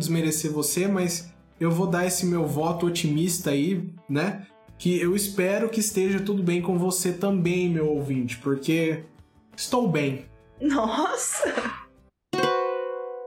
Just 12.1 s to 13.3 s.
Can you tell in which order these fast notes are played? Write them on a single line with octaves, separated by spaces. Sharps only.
F#4 C5 B4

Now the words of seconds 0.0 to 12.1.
desmerecer você, mas eu vou dar esse meu voto otimista aí, né? que eu espero que esteja tudo bem com você também, meu ouvinte, porque estou bem. Nossa!